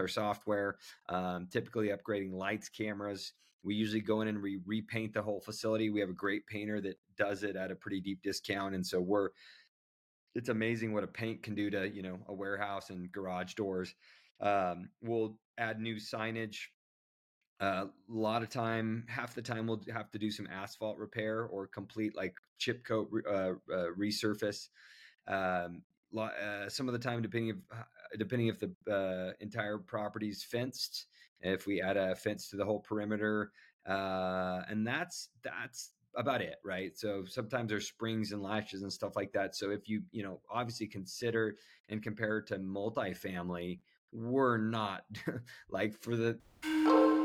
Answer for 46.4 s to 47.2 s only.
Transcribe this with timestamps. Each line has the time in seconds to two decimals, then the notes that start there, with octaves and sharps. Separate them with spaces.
46.63 D#4
46.86 A3 A4 C5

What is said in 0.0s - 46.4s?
our software. Um, typically, upgrading lights, cameras. We usually go in and we repaint the whole facility. We have a great painter that does it at a pretty deep discount, and so we're. It's amazing what a paint can do to you know a warehouse and garage doors. Um, we'll add new signage uh, a lot of time, half the time, we'll have to do some asphalt repair or complete like chip coat uh, uh, resurface. Um, uh, some of the time, depending if uh, depending if the uh, entire property is fenced, if we add a fence to the whole perimeter, and that's that's about it, right? So sometimes there's springs and latches and stuff like that. So if you you know obviously consider and compare to multifamily, we're not. Like for the